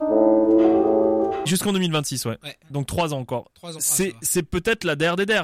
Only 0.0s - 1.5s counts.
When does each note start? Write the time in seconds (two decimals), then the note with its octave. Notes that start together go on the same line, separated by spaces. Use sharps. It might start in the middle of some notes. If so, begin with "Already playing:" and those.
Already playing: D4 D#4
0.10 A2
0.46 A2 E4
0.56 F4
0.64 F#4
0.74 G4
0.83 A2 G#4
1.01 G4
1.20 G4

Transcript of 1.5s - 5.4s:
jusqu'en 2026, ouais. Ouais. Donc trois ans encore. Trois ans. C'est c'est peut-être la der des der.